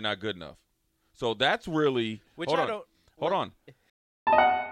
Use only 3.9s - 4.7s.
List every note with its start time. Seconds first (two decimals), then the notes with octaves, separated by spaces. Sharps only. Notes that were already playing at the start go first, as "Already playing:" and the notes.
4.27 A5
4.33 D#5
4.38 F#5